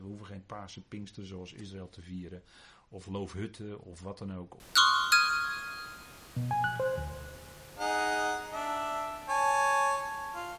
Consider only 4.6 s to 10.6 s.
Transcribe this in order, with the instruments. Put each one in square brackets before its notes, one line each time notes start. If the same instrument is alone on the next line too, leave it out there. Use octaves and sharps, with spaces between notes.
[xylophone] C6 C#6 D#6 F6 F#6
D#6 F6 G#6 D#7
[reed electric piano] B2
G#5
F#6
C5
D2
[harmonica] D#4 G#4 F#5
D4 E5
C#5 G#5 A5
F4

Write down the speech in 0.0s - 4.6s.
We hoeven geen Pasen, Pinkster zoals Israël te vieren. Of loofhutten of wat dan ook.